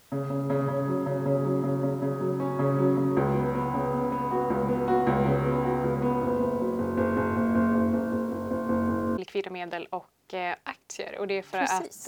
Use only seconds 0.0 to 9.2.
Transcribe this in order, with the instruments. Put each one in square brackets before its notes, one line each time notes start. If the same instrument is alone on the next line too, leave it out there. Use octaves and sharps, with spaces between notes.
[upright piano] C#3
C#3
C#3
C#3
F#3
C#3
C#3
F#3
C#3
C#3
C#3
F#3
C#4
C#3
F#3
C#3
C#2
B3
B3
C#3
B3
B3
F#4
C#2
B3
F#4
C#2
C#3
B3
F#4
C#2
B3
F#1
F#1
F#3
F#1
F#1
F#1
F#1
F#1
F#1
F#1
F#1
F#1
F#1
F#1
F#1